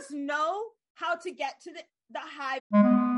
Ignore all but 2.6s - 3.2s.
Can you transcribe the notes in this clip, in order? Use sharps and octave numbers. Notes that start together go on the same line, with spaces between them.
G#3
B3